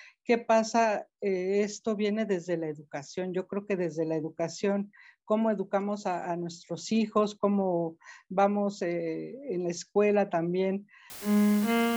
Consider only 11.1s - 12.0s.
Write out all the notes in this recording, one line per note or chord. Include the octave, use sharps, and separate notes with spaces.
G#3
A#3